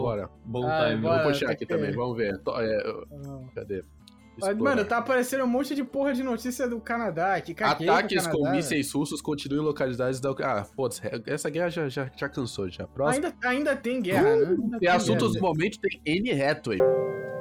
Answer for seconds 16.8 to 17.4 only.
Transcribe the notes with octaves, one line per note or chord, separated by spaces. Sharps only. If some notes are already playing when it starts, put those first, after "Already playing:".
Already playing: G4 C5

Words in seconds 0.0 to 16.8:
bora. Bom Ah, time. bora. Vou puxar aqui que- também, vamos ver. É, cadê? Explorar. Mano, tá aparecendo um monte de porra de notícia do Canadá. Que Ataques com Canadá, mísseis russos continuam em localidades da. Ah, foda-se, essa guerra já, já, já cansou já. Próximo. Ainda, ainda tem guerra, né? Ainda Tem assuntos do momento, tem Anne Hathaway.